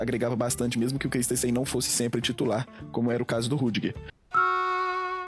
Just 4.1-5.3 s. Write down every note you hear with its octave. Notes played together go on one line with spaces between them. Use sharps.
F#4 E6 F6